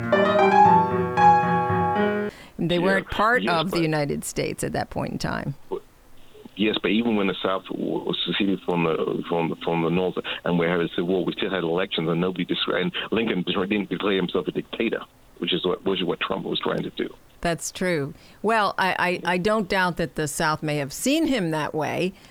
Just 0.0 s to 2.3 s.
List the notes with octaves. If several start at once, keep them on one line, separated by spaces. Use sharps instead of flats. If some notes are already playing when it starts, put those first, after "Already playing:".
Already playing: A#2
G3 D5
D#5
G3 G5
G#5
B2 A5
B2
B2 G#5
B2
B2
G#3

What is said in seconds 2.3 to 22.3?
They yeah. weren't part yes, of the United States at that point in time. Yes, but even when the South was seceded from the from from the North, and we had a civil war, we still had elections, and nobody dis- and Lincoln didn't declare himself a dictator, which is what which is what Trump was trying to do. That's true. Well, I, I, I don't doubt that the South may have seen him that way,